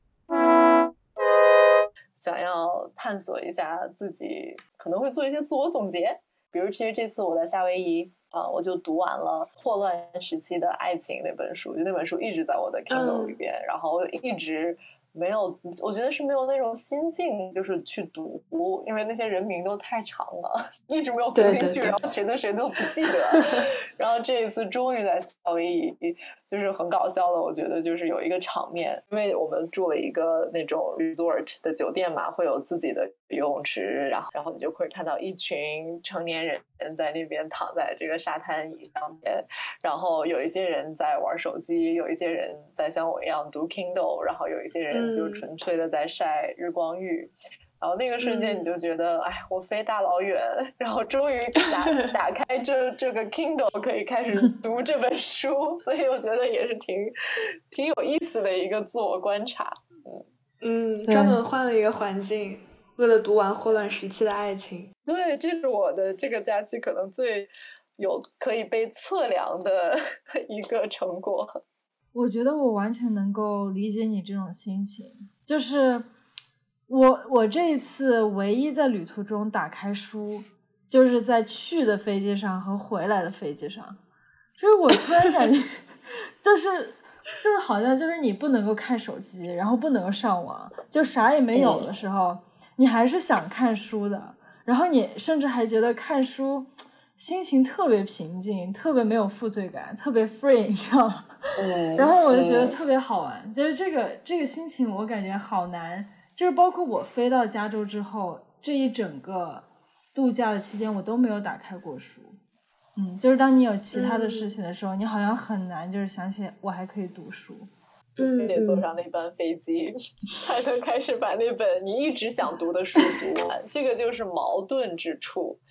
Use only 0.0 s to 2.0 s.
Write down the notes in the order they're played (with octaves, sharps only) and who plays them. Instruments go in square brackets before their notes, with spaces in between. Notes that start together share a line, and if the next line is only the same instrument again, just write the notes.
[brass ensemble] B3 C#4 E4
G#4 B4 C5 D#5